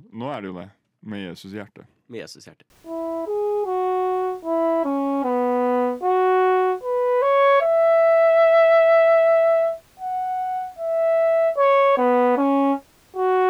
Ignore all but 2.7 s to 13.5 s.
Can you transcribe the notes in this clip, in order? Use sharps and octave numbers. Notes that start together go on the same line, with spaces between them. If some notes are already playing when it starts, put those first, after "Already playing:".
E4
G#4
F#4
E4
C#4
B3
F#4
B4
C#5
E5
F#5
E5
C#5
B3
C#4
F#4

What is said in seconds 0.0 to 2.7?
nå er det jo det. Med Jesus i hjertet. Med Jesus hjerte.